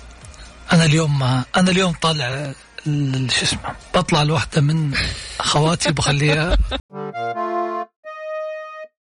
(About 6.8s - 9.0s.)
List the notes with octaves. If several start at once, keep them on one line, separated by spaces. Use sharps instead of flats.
D3 G3
A#2 F5
A3 F4
D#5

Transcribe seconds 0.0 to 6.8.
أنا اليوم أنا اليوم طالع ال- شو اسمه بطلع لوحده من اخواتي بخليها